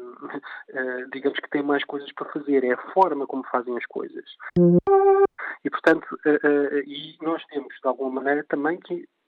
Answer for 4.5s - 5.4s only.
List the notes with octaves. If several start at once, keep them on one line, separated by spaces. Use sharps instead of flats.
F3
G4